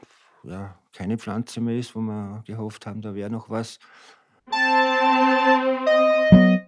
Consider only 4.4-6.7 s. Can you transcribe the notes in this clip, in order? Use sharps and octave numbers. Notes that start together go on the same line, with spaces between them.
C4 A5
D#5
F#3 A3 B3